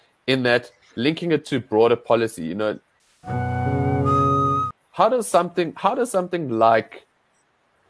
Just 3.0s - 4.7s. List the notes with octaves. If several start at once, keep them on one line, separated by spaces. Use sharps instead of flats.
F#2 B2 F#5
C#3
D#6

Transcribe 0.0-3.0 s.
in that linking it to broader policy. You know,